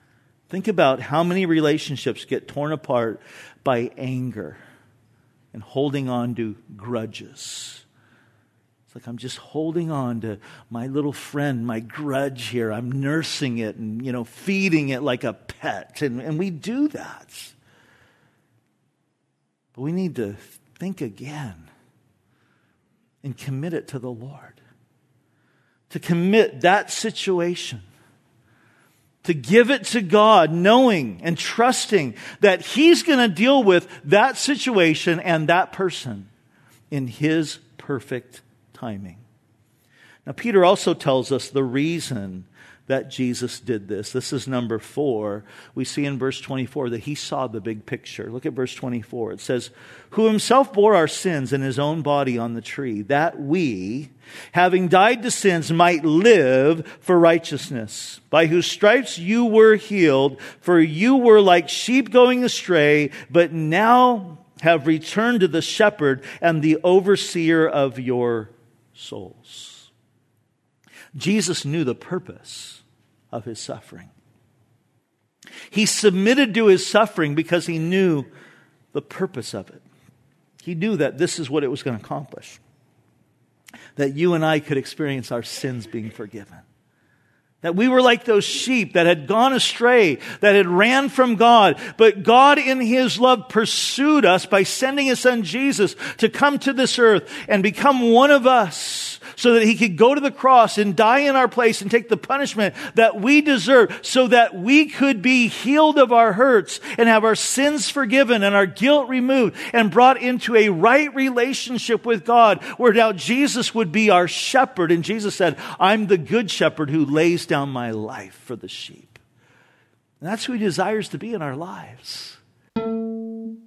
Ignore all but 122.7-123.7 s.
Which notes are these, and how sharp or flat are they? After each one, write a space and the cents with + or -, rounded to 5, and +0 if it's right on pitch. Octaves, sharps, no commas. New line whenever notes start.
A3 +35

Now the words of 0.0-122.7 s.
Think about how many relationships get torn apart by anger and holding on to grudges. It's like I'm just holding on to my little friend, my grudge here. I'm nursing it and, you know, feeding it like a pet. And, and we do that. But we need to think again and commit it to the Lord. To commit that situation. To give it to God, knowing and trusting that He's going to deal with that situation and that person in His perfect timing. Now, Peter also tells us the reason that Jesus did this. This is number four. We see in verse 24 that he saw the big picture. Look at verse 24. It says, Who himself bore our sins in his own body on the tree, that we, having died to sins, might live for righteousness, by whose stripes you were healed, for you were like sheep going astray, but now have returned to the shepherd and the overseer of your souls. Jesus knew the purpose of his suffering. He submitted to his suffering because he knew the purpose of it. He knew that this is what it was going to accomplish that you and I could experience our sins being forgiven. That we were like those sheep that had gone astray, that had ran from God. But God in His love pursued us by sending His Son Jesus to come to this earth and become one of us so that he could go to the cross and die in our place and take the punishment that we deserve so that we could be healed of our hurts and have our sins forgiven and our guilt removed and brought into a right relationship with God where now Jesus would be our shepherd. And Jesus said, I'm the good shepherd who lays down my life for the sheep. And that's who he desires to be in our lives.